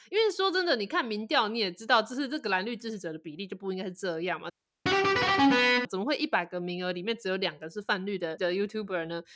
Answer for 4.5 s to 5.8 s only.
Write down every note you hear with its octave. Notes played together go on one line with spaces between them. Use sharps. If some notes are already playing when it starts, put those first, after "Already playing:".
F#4
G4
G4
B4
F#4
G4
C#4
B3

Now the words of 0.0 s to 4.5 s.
因为说真的，你看民调你也知道，就是这个蓝绿支持者的比例就不应该是这样嘛？